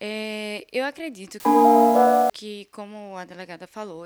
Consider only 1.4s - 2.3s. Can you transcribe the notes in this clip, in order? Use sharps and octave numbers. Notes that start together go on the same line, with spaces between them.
A#3 D4 A#4 G#5 B5
E5 F5
B4 D5 E5 F#5